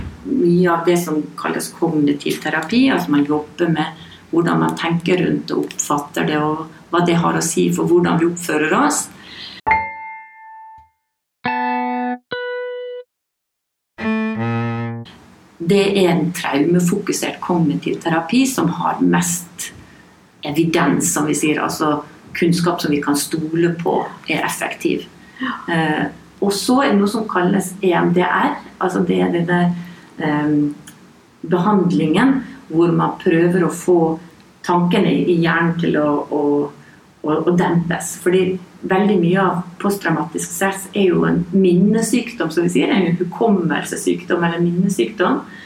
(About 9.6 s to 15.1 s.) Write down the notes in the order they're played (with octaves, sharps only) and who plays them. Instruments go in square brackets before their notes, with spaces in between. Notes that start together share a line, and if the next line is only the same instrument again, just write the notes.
[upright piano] A5 C7
[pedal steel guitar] B3 A5
B4
[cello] A3
A#2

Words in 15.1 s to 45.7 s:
det er en traumefokusert kognitiv terapi som har mest evidens, som vi sier. Altså kunnskap som vi kan stole på er effektiv. Eh, og så er det noe som kalles EMDR. altså Det er denne eh, behandlingen hvor man prøver å få tankene i hjernen til å, å, å, og dempes. Fordi veldig mye av posttraumatisk stress er jo en minnesykdom, som vi sier. En hukommelsessykdom eller minnesykdom